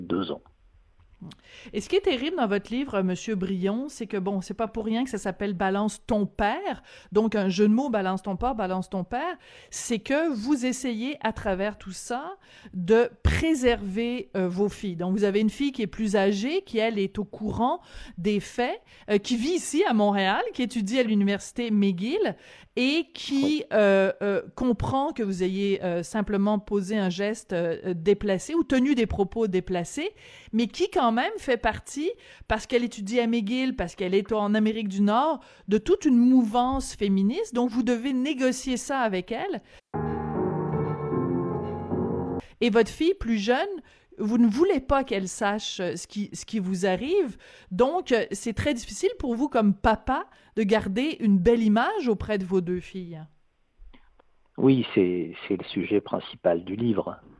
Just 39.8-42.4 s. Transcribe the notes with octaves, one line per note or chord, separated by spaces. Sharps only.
D#2 G#4
D#3 F#3 A3
D2 A4
C3 F3
F#1 G#4
F2 C#3 F#3 A#3